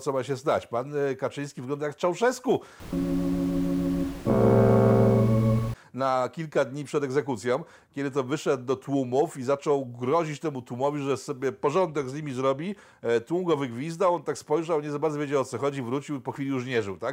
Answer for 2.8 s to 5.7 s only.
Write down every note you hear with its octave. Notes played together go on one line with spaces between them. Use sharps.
F3 C#4
C2 A#2 A3 C#5